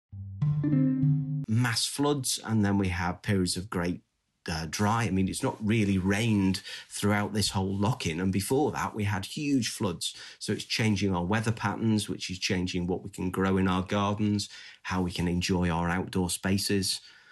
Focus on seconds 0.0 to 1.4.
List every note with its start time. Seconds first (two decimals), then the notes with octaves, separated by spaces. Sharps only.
0.12 G2
0.41 D3
0.64 D4
0.72 D3 C4
1.02 D3